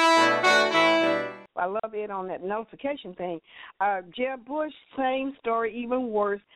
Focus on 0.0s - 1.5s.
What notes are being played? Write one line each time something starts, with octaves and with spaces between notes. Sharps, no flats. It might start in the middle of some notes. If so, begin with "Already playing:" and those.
Already playing: E4
B2 A3 D4
A2 E3 A3 D4 F#4
A2 E3 A3 E4
B2 G3 D4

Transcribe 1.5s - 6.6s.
I love Ed on that nullification thing. Uh, Jeb Bush, same story, even worse.